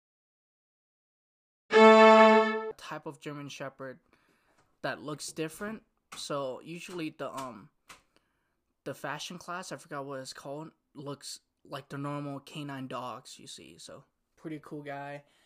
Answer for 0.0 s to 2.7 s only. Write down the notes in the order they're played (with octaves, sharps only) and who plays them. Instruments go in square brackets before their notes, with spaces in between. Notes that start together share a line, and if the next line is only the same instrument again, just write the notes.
[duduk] A3 [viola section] A4